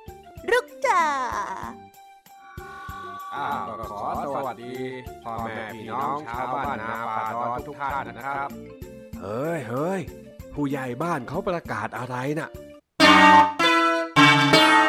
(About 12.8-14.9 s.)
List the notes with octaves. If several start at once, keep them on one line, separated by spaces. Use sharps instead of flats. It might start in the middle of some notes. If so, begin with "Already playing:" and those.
F#2 D4 D#4
E4 B4
C#3
A2 D#4 A4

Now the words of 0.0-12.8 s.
รุกจ้าอ้าวก็ขอสวัสดีพ่อแม่พี่น้องชาวบ้านนาป่าดอนทุกท่านนะครับเฮ้ยเฮ้ยผู้ใหญ่บ้านเขาประกาศอะไรน่ะ